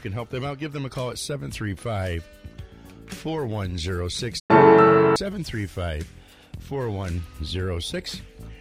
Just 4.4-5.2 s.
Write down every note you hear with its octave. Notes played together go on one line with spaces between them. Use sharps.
F#2 C#3 E3 A3 A5
E6